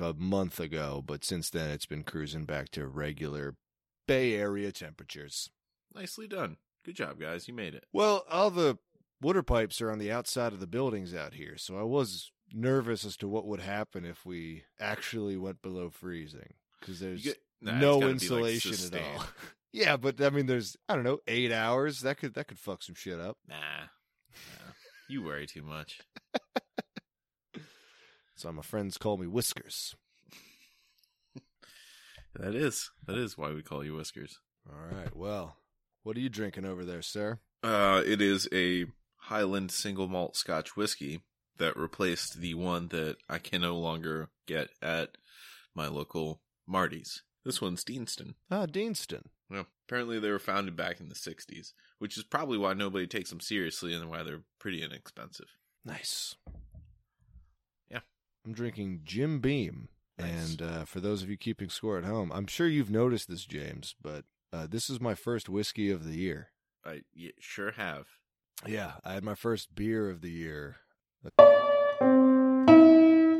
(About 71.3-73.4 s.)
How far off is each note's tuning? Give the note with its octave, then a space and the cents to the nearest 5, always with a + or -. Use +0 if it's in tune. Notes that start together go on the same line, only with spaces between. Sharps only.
D5 -35
C4 +0
E4 -40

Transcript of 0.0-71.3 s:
a month ago, but since then it's been cruising back to regular Bay Area temperatures. Nicely done. Good job, guys. You made it. Well, all the water pipes are on the outside of the buildings out here, so I was nervous as to what would happen if we actually went below freezing because there's get, Nah, no gotta like, insulation at all. yeah, but I mean, there's I don't know eight hours that could that could fuck some shit up. Nah. nah. You worry too much. So my friends call me Whiskers. That is. That is why we call you Whiskers. All right, well, what are you drinking over there, sir? Uh, it is a Highland single malt Scotch whiskey that replaced the one that I can no longer get at my local Marty's. This one's Deanston. Ah, Deanston. Well, apparently they were founded back in the 60s, which is probably why nobody takes them seriously and why they're pretty inexpensive. Nice. Yeah. I'm drinking Jim Beam. Nice. And uh, for those of you keeping score at home, I'm sure you've noticed this, James, but uh, this is my first whiskey of the year. I sure have. Yeah, I had my first beer of the year a